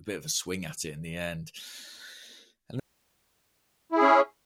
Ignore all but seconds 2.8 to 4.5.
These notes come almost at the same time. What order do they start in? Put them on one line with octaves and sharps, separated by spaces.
E4 G#4 C#4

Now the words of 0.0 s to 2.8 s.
bit of a swing at it in the end. And